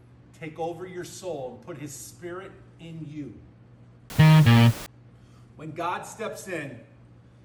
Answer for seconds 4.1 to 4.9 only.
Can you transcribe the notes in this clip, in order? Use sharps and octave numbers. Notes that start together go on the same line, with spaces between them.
D#3
A#2